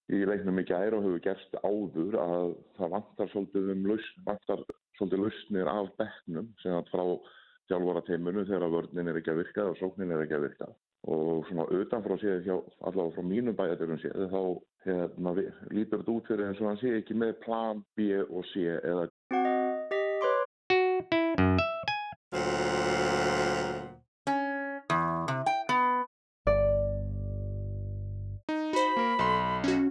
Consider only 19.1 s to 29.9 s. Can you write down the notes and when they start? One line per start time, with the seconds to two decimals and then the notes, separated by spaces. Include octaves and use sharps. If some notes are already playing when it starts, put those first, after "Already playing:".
19.31 C4 F#4 F#5
19.45 D#5
19.91 G4 D#5 B6
20.21 B4 C#5 C6 D6
20.70 F#4
21.12 E4
21.38 F#2
21.59 E5
21.88 G#5
22.33 D2 A#2 F#3 F4 C5 F#5
24.27 C#4
24.90 E2
25.28 C3
25.46 G5
25.69 B3
26.47 G1 D5
28.49 D#4
28.73 F#4 C5 B5
28.97 A#3 A#4
29.19 B1 A4 C6
29.64 C#4 F#4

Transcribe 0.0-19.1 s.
í leiknum í gær og hefur gerst áður að það vantar svolítið um lausn, vantar svolítið lausnir af bekknum sem að frá þjálfara teimunu þegar vörnin er ekki að virka og sóknin er ekki að virka. Og svona utanfrá séð allavega frá mínum bæjaturum séð þá hérna, lítur þetta út fyrir eins og hann sé ekki með plan B og C eða